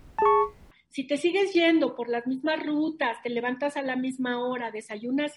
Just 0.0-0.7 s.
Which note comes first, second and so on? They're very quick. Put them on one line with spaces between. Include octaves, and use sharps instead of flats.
A5 G#4 C#6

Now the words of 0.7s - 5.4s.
si te sigues yendo por las mismas rutas, te levantas a la misma hora, desayunas